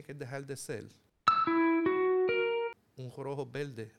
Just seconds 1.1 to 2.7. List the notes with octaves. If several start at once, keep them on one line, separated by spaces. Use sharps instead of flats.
E6
E4
F#4
A#4